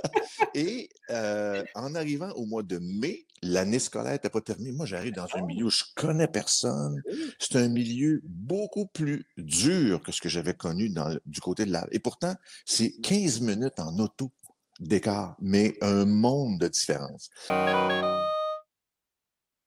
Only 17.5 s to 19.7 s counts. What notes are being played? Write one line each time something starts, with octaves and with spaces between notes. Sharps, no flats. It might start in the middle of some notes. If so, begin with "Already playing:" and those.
Already playing: F#2 D#3 F#3
C#5
B4
C#5
D#5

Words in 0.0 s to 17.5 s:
Et euh, en arrivant au mois de mai, l'année scolaire n'était pas terminée. Moi, j'arrive dans un milieu où je connais personne. C'est un milieu beaucoup plus dur que ce que j'avais connu dans, du côté de la... Et pourtant, c'est 15 minutes en auto d'écart, mais un monde de différence.